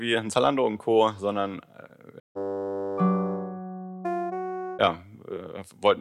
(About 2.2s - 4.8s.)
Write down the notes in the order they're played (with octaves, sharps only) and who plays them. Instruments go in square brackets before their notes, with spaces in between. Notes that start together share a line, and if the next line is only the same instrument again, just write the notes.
[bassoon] G2
[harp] F#3 D6
[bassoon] F4
F#4